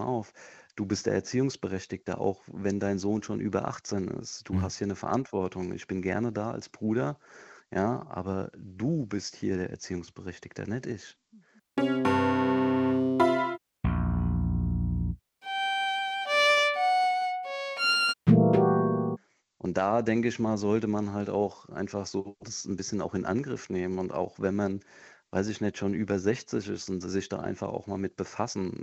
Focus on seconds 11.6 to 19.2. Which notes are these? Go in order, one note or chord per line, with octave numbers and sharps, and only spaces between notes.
C3 C#4
G2
F4 E5 B5
A#1 E2
G5
D5
F#5
C#5
F6
A#2 E3 G3 A3 A#3
F#4 G4